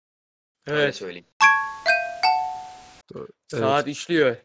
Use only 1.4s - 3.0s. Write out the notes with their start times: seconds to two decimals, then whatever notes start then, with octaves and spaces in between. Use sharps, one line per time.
1.41 A5 C#6 G#6 D7
1.86 E5 F5 G6 D#7
2.23 F#5 A5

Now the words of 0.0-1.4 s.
Öyle Evet. söyleyeyim.